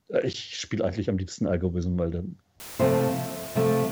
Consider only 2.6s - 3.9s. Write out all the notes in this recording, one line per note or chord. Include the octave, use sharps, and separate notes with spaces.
C3 F3 A3 C4 C5
C3 F3 A3 C4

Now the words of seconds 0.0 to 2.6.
ich spiele eigentlich am liebsten Algorithm, weil dann,